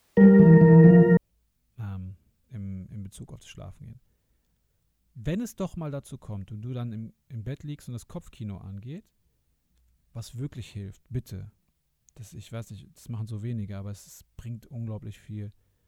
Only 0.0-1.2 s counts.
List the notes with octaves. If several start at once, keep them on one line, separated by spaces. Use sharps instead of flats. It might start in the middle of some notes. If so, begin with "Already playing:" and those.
G3 A#4
E3
E3
F3